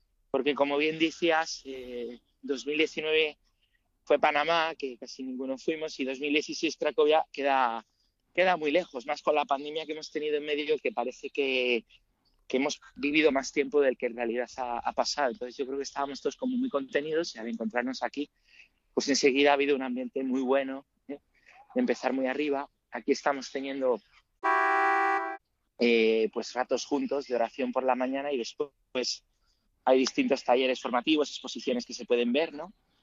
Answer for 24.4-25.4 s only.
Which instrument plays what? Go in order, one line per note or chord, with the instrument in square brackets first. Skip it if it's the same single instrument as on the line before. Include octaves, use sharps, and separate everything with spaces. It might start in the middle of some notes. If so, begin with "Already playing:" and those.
[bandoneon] E4 F#4 G4